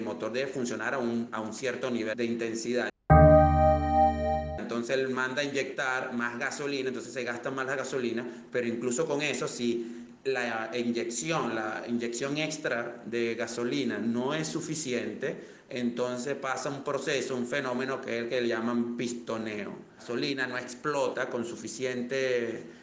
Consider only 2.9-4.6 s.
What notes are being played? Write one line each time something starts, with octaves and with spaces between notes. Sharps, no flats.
D#2 D3 D#5 G5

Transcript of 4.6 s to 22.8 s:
Entonces él manda a inyectar más gasolina, entonces se gasta más la gasolina, pero incluso con eso, si la inyección, la inyección extra de gasolina no es suficiente, entonces pasa un proceso, un fenómeno que es el que le llaman pistoneo. La gasolina no explota con suficiente